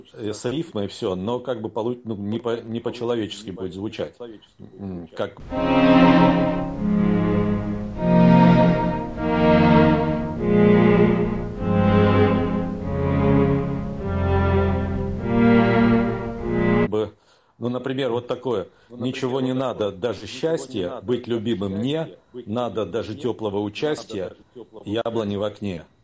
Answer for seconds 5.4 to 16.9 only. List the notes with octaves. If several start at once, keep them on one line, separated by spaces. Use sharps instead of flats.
C#3 F3 C4 D#4
G#2 F3 G#3
C3 F3 A#3 D#4
F2 D#3 A#3 D#4
A#2 F3 G#3
G2 F3 G#3 C4
F2 C#3 G#3
F2 C3 G3
A#2 G3 A#3
A#2 F3 G#3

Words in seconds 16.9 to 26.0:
бы, ну, например, вот такое. Ничего не надо, даже счастье, быть любимым мне, надо даже теплого участия, яблони в окне.